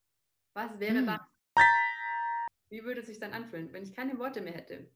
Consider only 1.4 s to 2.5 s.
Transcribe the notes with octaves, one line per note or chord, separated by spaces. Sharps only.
A#5 G6 A6 B6